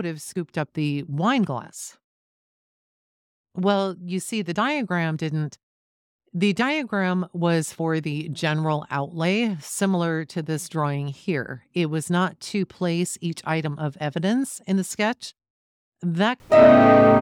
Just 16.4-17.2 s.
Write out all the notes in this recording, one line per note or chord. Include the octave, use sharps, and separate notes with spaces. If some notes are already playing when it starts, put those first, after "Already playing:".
A2 C#3 A3 B3 D#4 G4 D#5 E5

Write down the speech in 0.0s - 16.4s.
have scooped up the wine glass. Well, you see, the diagram didn't. The diagram was for the general outlay, similar to this drawing here. It was not to place each item of evidence in the sketch. That